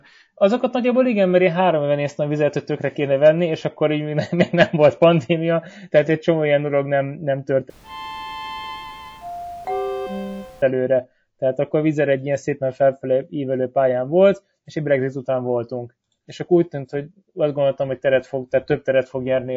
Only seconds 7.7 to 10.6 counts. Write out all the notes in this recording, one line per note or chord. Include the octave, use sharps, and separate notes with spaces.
A5 C6
F5
G4 C5 F#5
G3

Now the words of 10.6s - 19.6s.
előre. Tehát akkor Vizer egy ilyen szépen felfelé ívelő pályán volt, és egy Brexit után voltunk. És akkor úgy tűnt, hogy azt gondoltam, hogy teret fog, tehát több teret fog nyerni